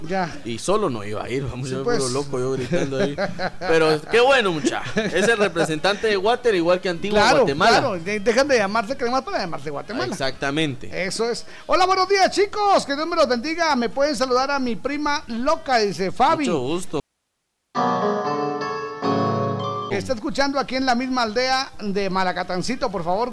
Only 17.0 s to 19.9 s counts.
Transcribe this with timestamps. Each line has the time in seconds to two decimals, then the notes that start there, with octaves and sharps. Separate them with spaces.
17.75 B2 F#3 A#3 B3 G4
18.02 G#3
18.25 D3 A4
18.61 A4 C#5
19.03 A1 C#3 F#3 G#5 C#6 D#6
19.60 C6 D6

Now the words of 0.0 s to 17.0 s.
Ya. Y solo no iba a ir, vamos, yo pues. loco yo gritando ahí. Pero qué bueno, mucha. Es el representante de Water, igual que Antigua Guatemala. Claro, dejan de llamarse Cremas para llamarse Guatemala. Exactamente. Eso es. Hola, buenos días, chicos. Que Dios me los bendiga. Me pueden saludar a mi prima loca, dice Fabi. Mucho gusto.